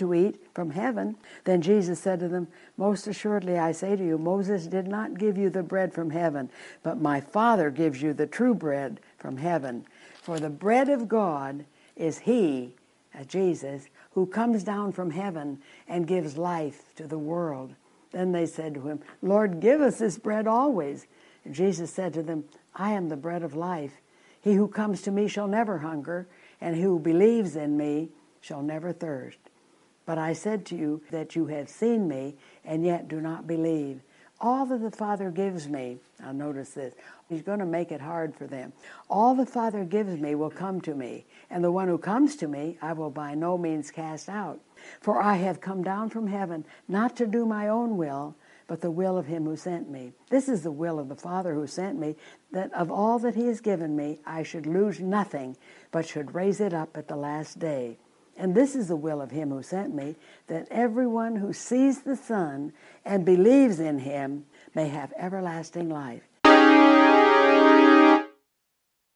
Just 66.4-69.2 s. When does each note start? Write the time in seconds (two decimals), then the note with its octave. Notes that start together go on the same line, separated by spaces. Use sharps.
66.44 C#4 D#4 G4 G#4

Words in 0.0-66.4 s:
to eat from heaven. Then Jesus said to them, Most assuredly I say to you, Moses did not give you the bread from heaven, but my Father gives you the true bread from heaven. For the bread of God is He, uh, Jesus, who comes down from heaven and gives life to the world. Then they said to him, Lord, give us this bread always. And Jesus said to them, I am the bread of life. He who comes to me shall never hunger, and who believes in me shall never thirst. But I said to you that you have seen me, and yet do not believe. All that the Father gives me, now notice this, He's going to make it hard for them. All the Father gives me will come to me, and the one who comes to me I will by no means cast out. For I have come down from heaven not to do my own will, but the will of him who sent me. This is the will of the Father who sent me, that of all that he has given me I should lose nothing, but should raise it up at the last day. And this is the will of him who sent me, that everyone who sees the Son and believes in him may have everlasting life.